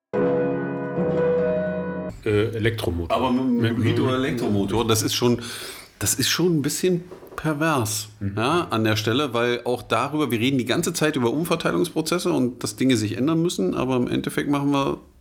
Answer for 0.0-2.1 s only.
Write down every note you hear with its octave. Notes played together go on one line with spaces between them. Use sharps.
F#2 C#3 F3 G#3 B4
F2 D#3 F#3 B4
B4
D#5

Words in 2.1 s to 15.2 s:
äh, Elektromotor. Aber mit, mit Hybrid- oder Elektromotor, das ist schon das ist schon ein bisschen pervers mhm. ja, an der Stelle, weil auch darüber, wir reden die ganze Zeit über Umverteilungsprozesse und dass Dinge sich ändern müssen, aber im Endeffekt machen wir